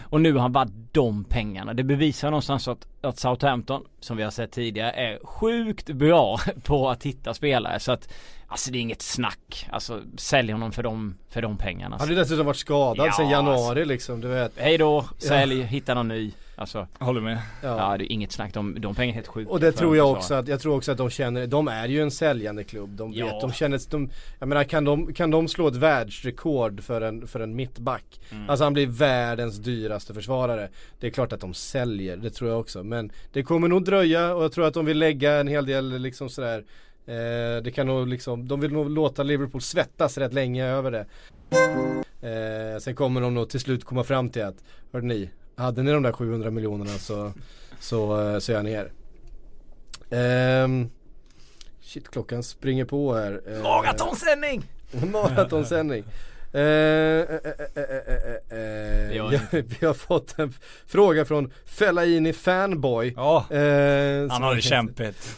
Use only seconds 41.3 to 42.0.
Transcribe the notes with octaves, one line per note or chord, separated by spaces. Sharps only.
D#3 C5
C3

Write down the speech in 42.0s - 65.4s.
Eh, sen kommer de nog till slut komma fram till att, hörde ni, hade ni de där 700 miljonerna så, så, eh, så är ni er. Ehm, shit klockan springer på här. Eh, Maratonsändning! Maratonsändning. Eh, eh, eh, eh, eh, eh, ja, vi har fått en fråga från Fellaini Fanboy. Ja, Eh, han har det kämpigt.